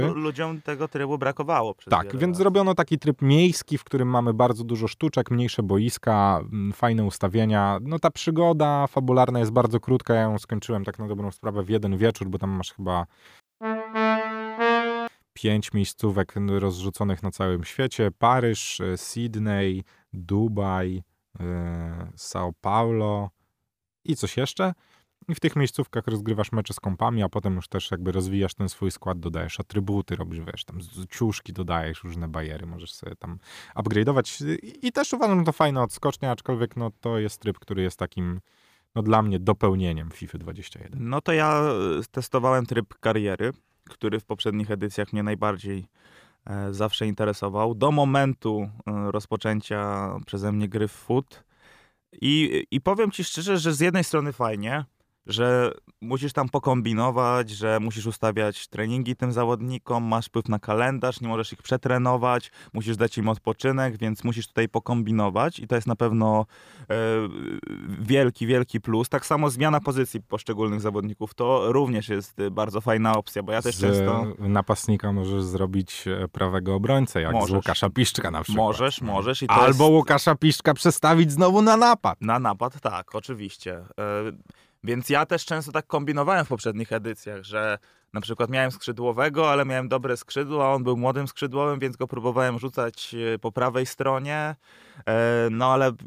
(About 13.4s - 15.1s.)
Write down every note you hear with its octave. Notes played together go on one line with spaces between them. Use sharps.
A3
A3
A#3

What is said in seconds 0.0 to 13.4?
lu- ludziom tego trybu brakowało. Przez Tak, więc lat. zrobiono taki tryb miejski, w którym mamy bardzo dużo sztuczek, mniejsze boiska, mm, fajne ustawienia. No ta przygoda fabularna jest bardzo krótka, ja ją skończyłem tak na dobrą sprawę w jeden wieczór, bo tam masz chyba